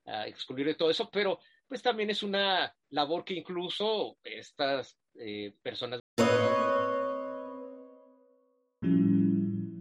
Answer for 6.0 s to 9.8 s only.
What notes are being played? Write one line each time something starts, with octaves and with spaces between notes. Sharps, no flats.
C4 B4 C#5 D#5
A2 F3 G3 C#4 E4